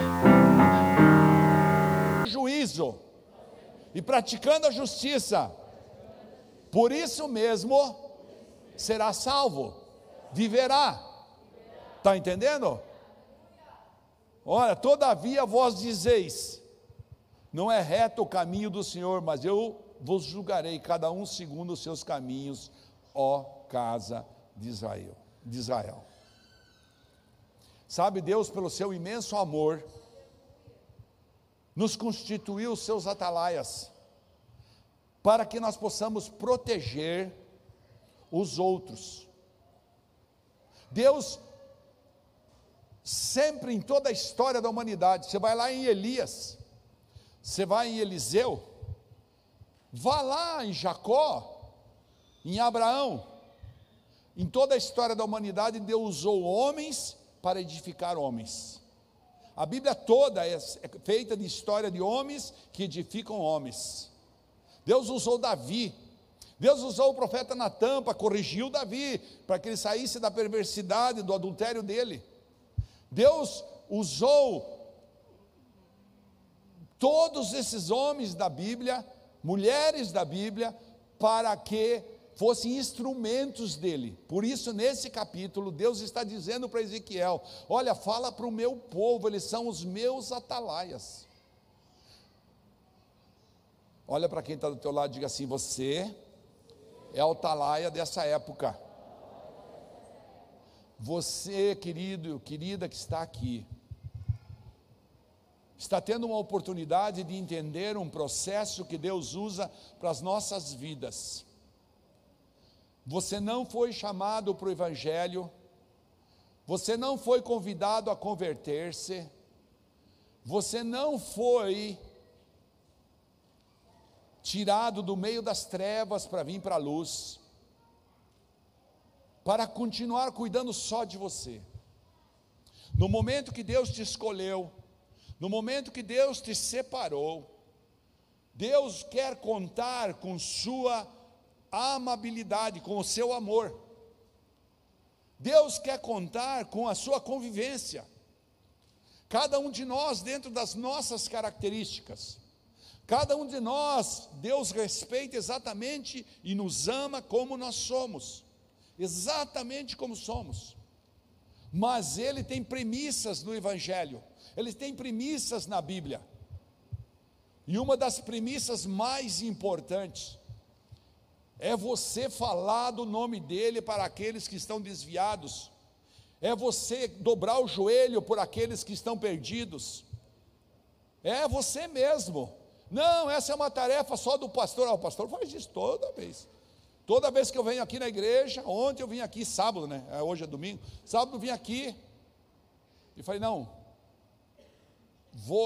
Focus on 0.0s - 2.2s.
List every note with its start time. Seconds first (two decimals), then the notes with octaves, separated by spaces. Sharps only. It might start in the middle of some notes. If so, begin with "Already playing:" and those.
Already playing: F2
0.22 C3 E3 G3 B3
0.59 F#2
0.97 D#3 G3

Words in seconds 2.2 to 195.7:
juízo e praticando a justiça, por isso mesmo será salvo, viverá. Está entendendo? Olha, todavia vós dizeis: não é reto o caminho do Senhor, mas eu vos julgarei cada um segundo os seus caminhos, ó casa de Israel. De Israel. Sabe, Deus, pelo seu imenso amor, nos constituiu seus atalaias, para que nós possamos proteger os outros. Deus, sempre em toda a história da humanidade, você vai lá em Elias, você vai em Eliseu, vá lá em Jacó, em Abraão, em toda a história da humanidade, Deus usou homens para edificar homens. A Bíblia toda é, é feita de história de homens que edificam homens. Deus usou Davi, Deus usou o profeta Natan para corrigir o Davi, para que ele saísse da perversidade, do adultério dele. Deus usou todos esses homens da Bíblia, mulheres da Bíblia, para que fossem instrumentos dele. Por isso, nesse capítulo, Deus está dizendo para Ezequiel: Olha, fala para o meu povo, eles são os meus atalaias. Olha para quem está do teu lado e diga assim: Você é o atalaia dessa época. Você, querido, querida que está aqui, está tendo uma oportunidade de entender um processo que Deus usa para as nossas vidas. Você não foi chamado para o Evangelho, você não foi convidado a converter-se, você não foi tirado do meio das trevas para vir para a luz, para continuar cuidando só de você. No momento que Deus te escolheu, no momento que Deus te separou, Deus quer contar com sua amabilidade, com o seu amor. Deus quer contar com a sua convivência. Cada um de nós, dentro das nossas características, cada um de nós, Deus respeita exatamente e nos ama como nós somos, exatamente como somos. Mas Ele tem premissas no Evangelho, Ele tem premissas na Bíblia. E uma das premissas mais importantes é você falar do nome dele para aqueles que estão desviados, é você dobrar o joelho por aqueles que estão perdidos, é você mesmo. Não, essa é uma tarefa só do pastor. Ah, o pastor faz isso toda vez. Toda vez que eu venho aqui na igreja, ontem eu vim aqui, sábado, né? É, hoje é domingo. Sábado eu vim aqui e falei: não, vou